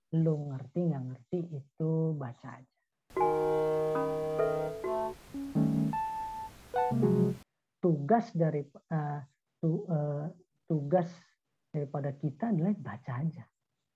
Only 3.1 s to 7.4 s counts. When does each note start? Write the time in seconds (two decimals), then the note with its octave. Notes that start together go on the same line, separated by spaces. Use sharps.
3.17 D#3 F#4 G#5
3.95 C#4 B5 D#6
4.39 A4 B4 E5
4.84 A3 F#4
5.34 C#4
5.55 D#3 G3 A3 C#4
5.93 A5
6.74 B4 F#5 A5
6.91 C3 G#3 A#3
7.02 C3 F3 F#3 G#3 F#4 G#4